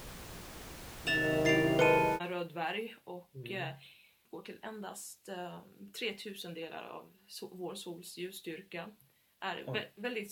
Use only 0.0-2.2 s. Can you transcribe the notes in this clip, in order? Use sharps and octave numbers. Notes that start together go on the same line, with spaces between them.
F#2 C3 D#3 E5 F#5 A6 E7 F7
E4 G4 A6 C7 F7
G#3 A#4 B4 A5 C#7 D#7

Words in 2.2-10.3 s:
en röd dvärg och Mm. eh, går till endast eh, 3000 delar av so- vår sols ljusstyrka. Är vä- väldigt